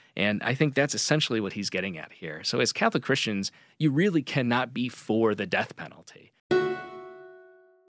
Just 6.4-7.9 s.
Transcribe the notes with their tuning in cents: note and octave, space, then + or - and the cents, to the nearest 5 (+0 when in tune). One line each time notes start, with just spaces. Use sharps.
F#4 +0 E5 +0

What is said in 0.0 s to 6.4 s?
And I think that's essentially what he's getting at here. So, as Catholic Christians, you really cannot be for the death penalty.